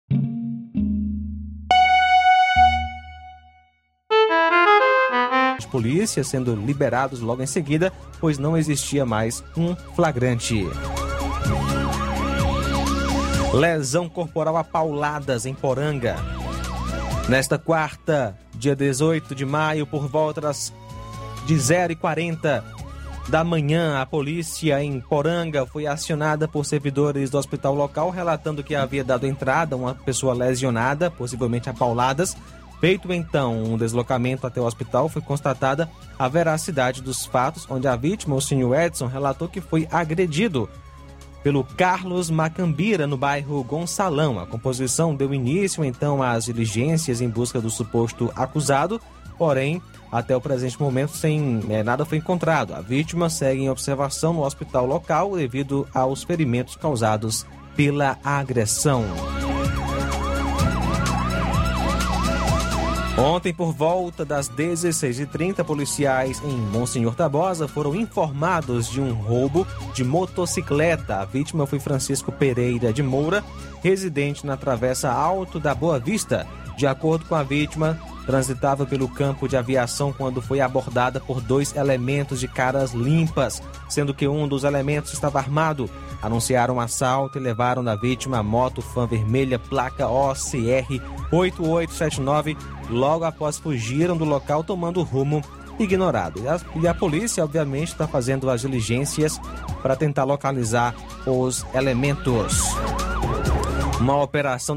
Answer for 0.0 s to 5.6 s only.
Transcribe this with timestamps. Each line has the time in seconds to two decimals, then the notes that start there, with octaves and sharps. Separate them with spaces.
0.11 C#3 G3 A#3
0.24 A#3
0.75 D#2 G#3 C4
1.71 F#5
2.56 D#2
4.11 A4
4.30 E4
4.51 F4
4.66 G#4
4.80 C5
5.12 B3
5.30 C4